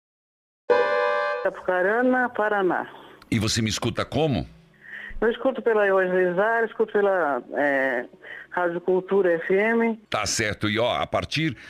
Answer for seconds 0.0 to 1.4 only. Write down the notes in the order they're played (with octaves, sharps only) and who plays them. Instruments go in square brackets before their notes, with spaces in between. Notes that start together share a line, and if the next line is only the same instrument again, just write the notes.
[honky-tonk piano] B4 [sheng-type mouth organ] C5 D5 G#5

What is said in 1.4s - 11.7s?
Apucarana, Paraná. E você me escuta como? Eu escuto pela Evangelizar, escuto pela é, Rádio Cultura FM. Tá certo. E ó, a partir